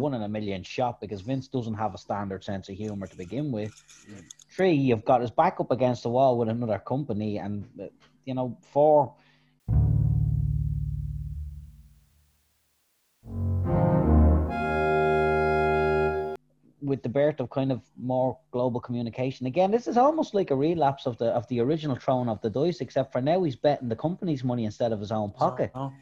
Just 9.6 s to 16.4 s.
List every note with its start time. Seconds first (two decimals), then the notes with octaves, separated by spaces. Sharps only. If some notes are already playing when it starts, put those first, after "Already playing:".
9.68 A1 D2
13.25 F#1
13.64 A1 C3 D#3 F3 F#3 C4
14.02 D#2 F#3
14.49 D#2 F5 G#5